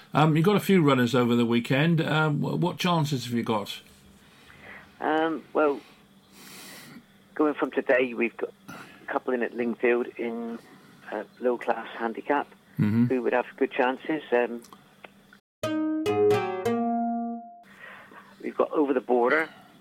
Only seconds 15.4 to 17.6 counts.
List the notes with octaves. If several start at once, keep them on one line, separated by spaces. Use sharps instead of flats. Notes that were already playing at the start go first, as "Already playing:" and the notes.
D#4
G#2 G#4
F#3 G4
A#3